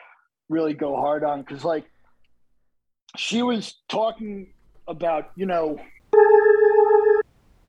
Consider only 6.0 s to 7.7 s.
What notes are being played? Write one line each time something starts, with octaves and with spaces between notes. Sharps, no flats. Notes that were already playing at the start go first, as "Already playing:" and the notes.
G#4 A4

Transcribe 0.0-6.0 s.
really go hard on because like she was talking about, you know,